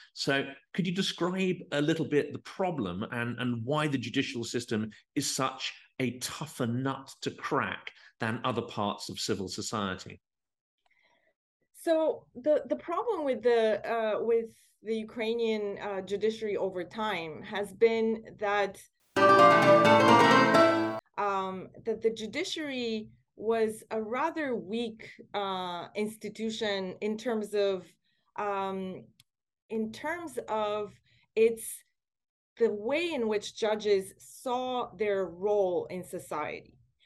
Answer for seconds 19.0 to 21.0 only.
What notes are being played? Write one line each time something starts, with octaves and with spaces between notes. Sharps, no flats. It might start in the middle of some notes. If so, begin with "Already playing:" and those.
A2 G3 G4
G4
F3 F4
E3 A3
G3 G4
A2 A3 A4
C5
A#3 A#4
E3 A3 A#4
C4 C5
A2 E4 E5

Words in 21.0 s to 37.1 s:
um, that the judiciary was a rather weak uh, institution in terms of um, in terms of its the way in which judges saw their role in society.